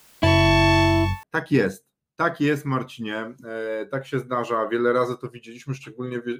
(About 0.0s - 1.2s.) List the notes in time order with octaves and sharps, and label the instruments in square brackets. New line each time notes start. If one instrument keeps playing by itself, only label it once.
[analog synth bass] F#1 [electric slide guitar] E4 [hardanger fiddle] A5 C#6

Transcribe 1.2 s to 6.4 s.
Tak jest. Tak jest, Marcinie, e, tak się zdarza. Wiele razy to widzieliśmy, szczególnie